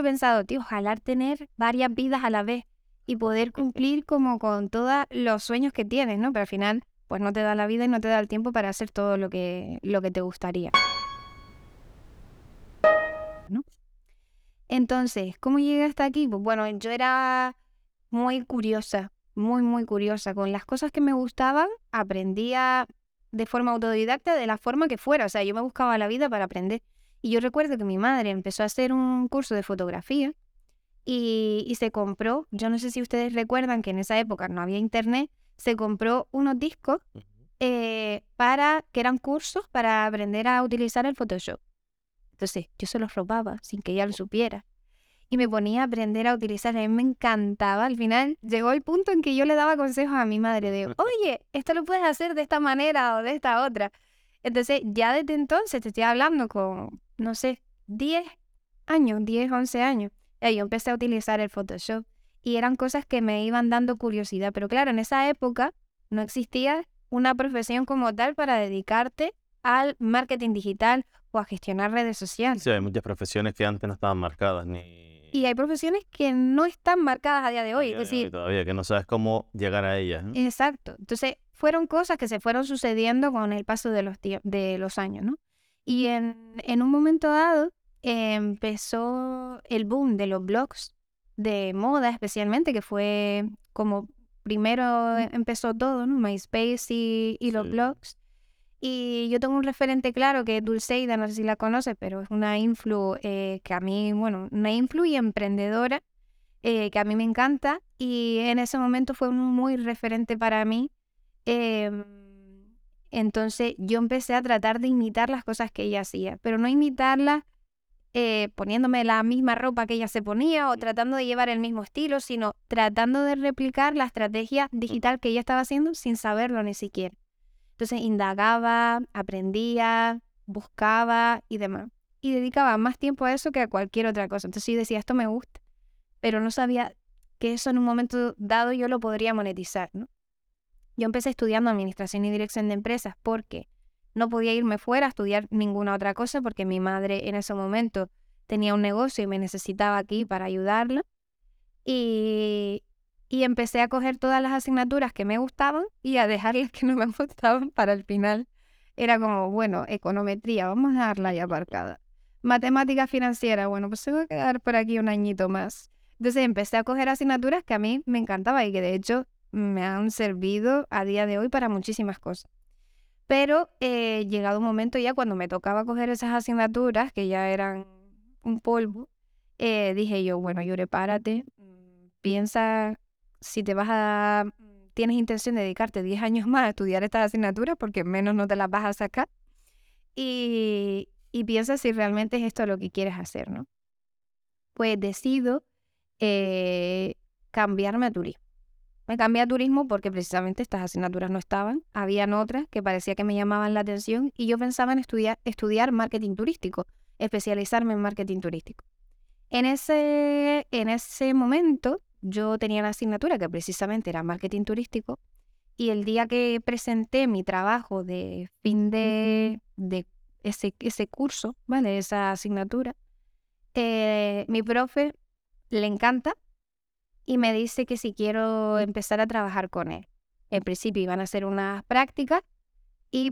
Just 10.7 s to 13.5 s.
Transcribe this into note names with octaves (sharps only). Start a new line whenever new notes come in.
C#6
D#5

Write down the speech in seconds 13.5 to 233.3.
¿no? Entonces, ¿cómo llegué hasta aquí? Pues bueno, yo era muy curiosa, muy, muy curiosa. Con las cosas que me gustaban, aprendía de forma autodidacta, de la forma que fuera. O sea, yo me buscaba la vida para aprender. Y yo recuerdo que mi madre empezó a hacer un curso de fotografía y, y se compró, yo no sé si ustedes recuerdan que en esa época no había internet, se compró unos discos eh, para que eran cursos para aprender a utilizar el Photoshop. Entonces yo se los robaba sin que ella lo supiera y me ponía a aprender a utilizar. A mí me encantaba. Al final llegó el punto en que yo le daba consejos a mi madre de, oye, esto lo puedes hacer de esta manera o de esta otra. Entonces ya desde entonces te estoy hablando con, no sé, 10 años, 10, 11 años. Ya yo empecé a utilizar el Photoshop y eran cosas que me iban dando curiosidad. Pero claro, en esa época no existía una profesión como tal para dedicarte al marketing digital o a gestionar redes sociales. Sí, hay muchas profesiones que antes no estaban marcadas ni... Y hay profesiones que no están marcadas a día de hoy. día Es de hoy todavía, que no sabes cómo llegar a ellas. ¿no? exacto. Entonces, fueron cosas que se fueron sucediendo con el paso de los, de los años, ¿no? Y en, en un momento dado eh, empezó el boom de los blogs de moda especialmente, que fue como primero empezó todo, ¿no? MySpace y, y los Sí. blogs. Y yo tengo un referente claro que es Dulceida, no sé si la conoces, pero es una influ eh, que a mí, bueno, una influ y emprendedora eh, que a mí me encanta y en ese momento fue un muy referente para mí. Em, entonces yo empecé a tratar de imitar las cosas que ella hacía, pero no imitarlas eh, poniéndome la misma ropa que ella se ponía o tratando de llevar el mismo estilo, sino tratando de replicar la estrategia digital que ella estaba haciendo sin saberlo ni siquiera. Entonces indagaba, aprendía, buscaba y demás. Y dedicaba más tiempo a eso que a cualquier otra cosa. Entonces yo decía, esto me gusta, pero no sabía que eso en un momento dado yo lo podría monetizar, ¿no? Yo empecé estudiando administración y dirección de empresas porque no podía irme fuera a estudiar ninguna otra cosa porque mi madre en ese momento tenía un negocio y me necesitaba aquí para ayudarla. Y, y empecé a coger todas las asignaturas que me gustaban y a dejar las que no me gustaban para el final. Era como, bueno, econometría, vamos a dejarla ya aparcada. Matemática financiera, bueno, pues se va a quedar por aquí un añito más. Entonces empecé a coger asignaturas que a mí me encantaba y que de hecho me han servido a día de hoy para muchísimas cosas. Pero eh, llegado un momento ya cuando me tocaba coger esas asignaturas, que ya eran un polvo, eh, dije yo, bueno, Yure, párate, mm, piensa si te vas a, mm, tienes intención de dedicarte 10 años más a estudiar estas asignaturas, porque menos no te las vas a sacar, y, y piensa si realmente es esto lo que quieres hacer, ¿no? Pues decido eh, cambiarme a turismo. Me cambié a turismo porque precisamente estas asignaturas no estaban. Habían otras que parecía que me llamaban la atención y yo pensaba en estudiar, estudiar marketing turístico, especializarme en marketing turístico. En ese, en ese momento yo tenía la asignatura que precisamente era marketing turístico y el día que presenté mi trabajo de fin de, de ese, ese curso, ¿vale? Esa asignatura, eh, mi profe le encanta y me dice que si quiero empezar a trabajar con él. En principio iban a hacer unas prácticas y